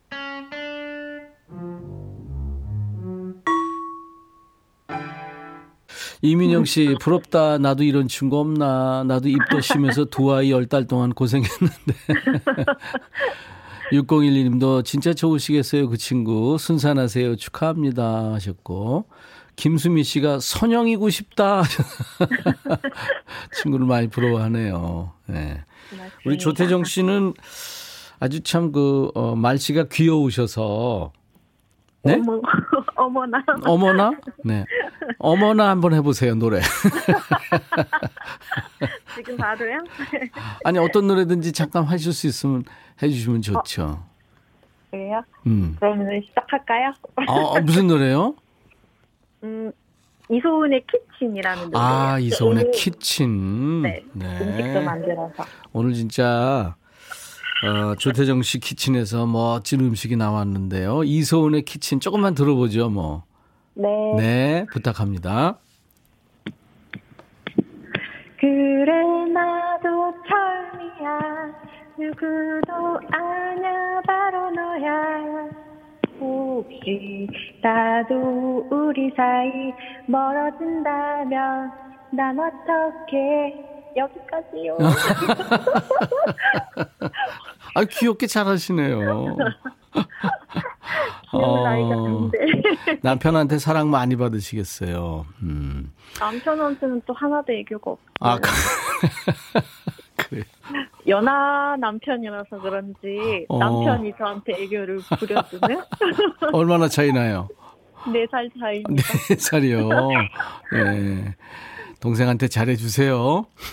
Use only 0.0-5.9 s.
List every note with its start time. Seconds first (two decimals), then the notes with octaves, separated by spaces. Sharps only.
0.12 C#4
0.52 D4
1.50 F3
1.84 G1
2.22 C#2
2.62 G#2
2.96 F#3
3.47 E4 C#6
4.89 D3 E3 G5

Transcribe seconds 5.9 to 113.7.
이민영 씨, 부럽다. 나도 이런 친구 없나. 나도 입도 쉬면서 두 아이 열 달 동안 고생했는데. 6012님도 진짜 좋으시겠어요, 그 친구. 순산하세요. 축하합니다. 하셨고. 김수미 씨가 선영이고 싶다. 친구를 많이 부러워하네요. 네. 우리 조태정 씨는 아주 참 그, 어, 말씨가 귀여우셔서. 네? 어머, 어머나. 어머나? 네. 어머나 한번 해보세요, 노래. 지금 바로요? 아니, 어떤 노래든지 잠깐 하실 수 있으면 해주시면 좋죠. 그래요? 음. 그러면 시작할까요? 어, 어, 무슨 노래요? 음, 이소은의 키친이라는 노래예요. 아, 이소은의 오늘 키친. 네, 음식도 만들어서. 오늘 진짜, 어, 조태정 씨 키친에서 멋진 음식이 나왔는데요. 이소은의 키친 조금만 들어보죠, 뭐. 네. 네, 부탁합니다. 그래 나도 처음이야 누구도 아냐 바로 너야 혹시 나도 우리 사이 멀어진다면 난 어떻게 여기까지요 아, 귀엽게 잘하시네요. 어. 남편한테 사랑 많이 받으시겠어요. 음. 남편한테는 또 하나도 애교가 없어 아, 그래. 연하 남편이라서 그런지 어. 남편이 저한테 애교를 부려주는 얼마나 차이 나요? 네 살 차이입니다 네 살이요. 네. 동생한테 잘해주세요.